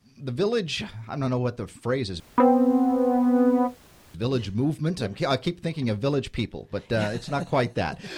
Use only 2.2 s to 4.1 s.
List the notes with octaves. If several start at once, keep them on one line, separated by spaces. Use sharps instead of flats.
B3 C4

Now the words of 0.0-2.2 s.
the village. I don't know what the phrase is.